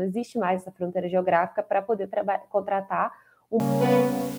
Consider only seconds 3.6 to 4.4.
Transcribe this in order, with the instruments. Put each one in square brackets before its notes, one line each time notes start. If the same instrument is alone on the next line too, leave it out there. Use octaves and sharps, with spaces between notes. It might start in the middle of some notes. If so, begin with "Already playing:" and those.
Already playing: [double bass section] C#3 G3 A#3 C#4
[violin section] B3 B4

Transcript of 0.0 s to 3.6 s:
existe mais essa fronteira geográfica para poder contratar um